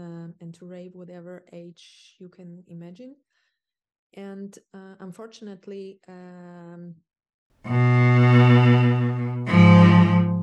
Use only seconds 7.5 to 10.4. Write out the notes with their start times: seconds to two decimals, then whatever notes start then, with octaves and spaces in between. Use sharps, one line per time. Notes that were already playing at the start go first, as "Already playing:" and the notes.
7.67 B2
9.47 G#2 F3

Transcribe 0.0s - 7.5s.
uh, and to rape whatever age you can imagine. And uh, unfortunately, um,